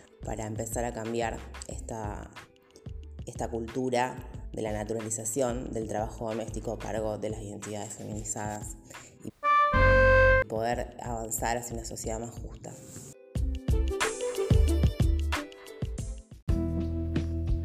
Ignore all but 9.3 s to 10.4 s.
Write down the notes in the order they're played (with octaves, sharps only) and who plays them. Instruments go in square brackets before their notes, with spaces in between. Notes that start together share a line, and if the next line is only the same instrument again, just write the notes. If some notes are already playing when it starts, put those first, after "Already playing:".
[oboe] D5
[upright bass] F#1 [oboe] C5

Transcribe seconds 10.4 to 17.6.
poder avanzar hacia una sociedad más justa.